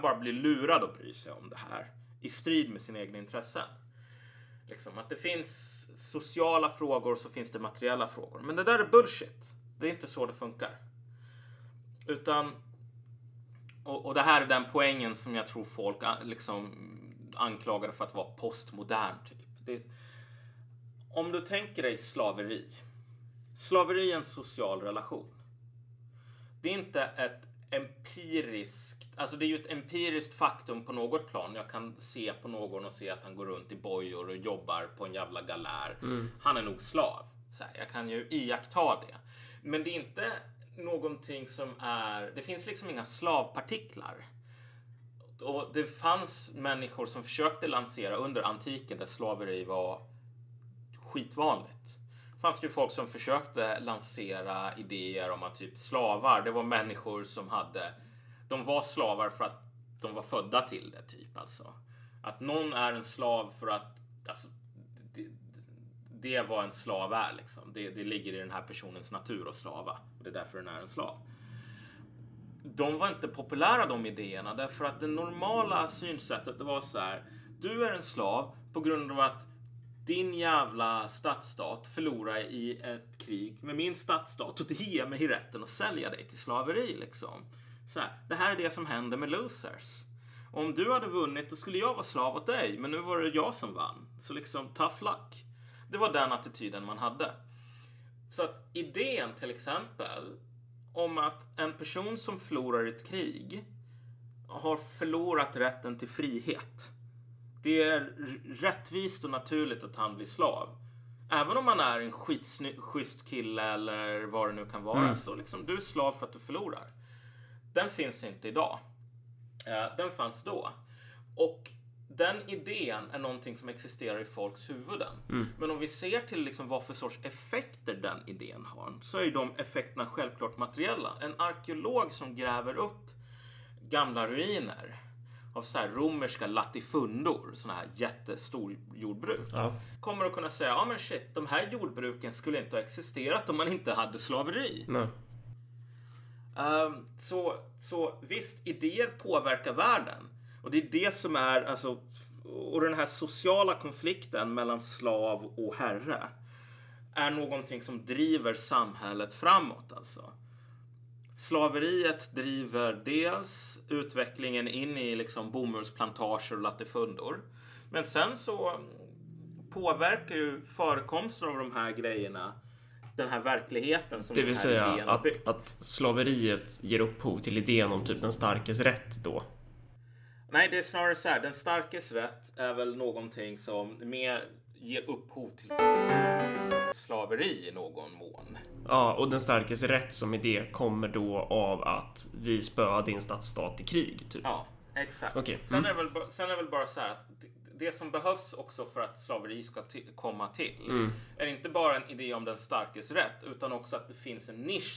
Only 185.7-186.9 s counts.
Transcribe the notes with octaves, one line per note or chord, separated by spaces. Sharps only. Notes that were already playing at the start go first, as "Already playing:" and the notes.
Already playing: D4
B3 A4
G3
C#3 G4
D4
B3
G3
C#5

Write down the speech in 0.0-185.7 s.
bara bli lurade och bry sig om det här i strid med sina egna intressen. Liksom, att det finns sociala frågor så finns det materiella frågor. Men det där är bullshit. Det är inte så det funkar. Utan och, och det här är den poängen som jag tror folk liksom anklagade för att vara postmodern. Typ. Det, om du tänker dig slaveri. Slaveri är en social relation. Det är inte ett empiriskt, alltså det är ju ett empiriskt faktum på något plan. Jag kan se på någon och se att han går runt i bojor och jobbar på en jävla galär. Mm. Han är nog slav. Så här, jag kan ju iaktta det. Men det är inte någonting som är, det finns liksom inga slavpartiklar. Och det fanns människor som försökte lansera under antiken där slaveri var skitvanligt. Det fanns ju folk som försökte lansera idéer om att typ slavar, det var människor som hade, de var slavar för att de var födda till det typ alltså. Att någon är en slav för att, alltså, det, det vad en slav är liksom. Det, det ligger i den här personens natur att slava. Och det är därför den är en slav. De var inte populära de idéerna därför att det normala synsättet det var så här. Du är en slav på grund av att din jävla stadsstat förlorar i ett krig med min stadsstat och det ger mig rätten att sälja dig till slaveri liksom. Så här, det här är det som händer med losers. Om du hade vunnit då skulle jag vara slav åt dig, men nu var det jag som vann. Så liksom, tough luck. Det var den attityden man hade. Så att idén till exempel om att en person som förlorar ett krig har förlorat rätten till frihet. Det är rättvist och naturligt att han blir slav. Även om han är en skitschysst kille eller vad det nu kan vara. Mm. Så liksom, du är slav för att du förlorar. Den finns inte idag. Eh, den fanns då. Och den idén är någonting som existerar i folks huvuden. Mm. Men om vi ser till liksom vad för sorts effekter den idén har så är de effekterna självklart materiella. En arkeolog som gräver upp gamla ruiner av så här romerska latifundor, sådana här jättestor jordbruk. Ja. Kommer att kunna säga, ja men shit, de här jordbruken skulle inte ha existerat om man inte hade slaveri. Nej. Um, så, så visst, idéer påverkar världen. Och det är det som är, alltså, och den här sociala konflikten mellan slav och herre är någonting som driver samhället framåt alltså. Slaveriet driver dels utvecklingen in i liksom bomullsplantager och latifundor. Men sen så påverkar ju förekomsten av de här grejerna den här verkligheten som Det vill säga att, att slaveriet ger upphov till idén om typ den starkes rätt då? Nej, det är snarare så här. Den starkes rätt är väl någonting som mer ger upphov till